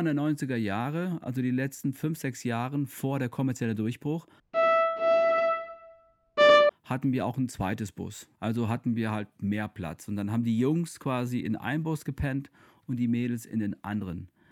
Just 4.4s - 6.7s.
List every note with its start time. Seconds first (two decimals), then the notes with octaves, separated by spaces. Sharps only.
4.55 E5
5.00 E5
6.38 D5